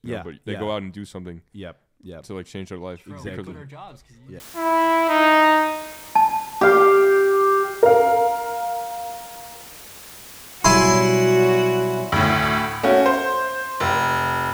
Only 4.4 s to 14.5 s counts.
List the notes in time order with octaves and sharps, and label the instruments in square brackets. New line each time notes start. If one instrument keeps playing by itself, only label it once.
[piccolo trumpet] E4
D#4
[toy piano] A5
[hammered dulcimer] G4 F5
[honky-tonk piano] A#4 F5
[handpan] B2 F#3 G3 [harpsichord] E4 G#5 C6 [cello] F#4
[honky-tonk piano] D2 A2
A3 C#4 F#4
C5
F1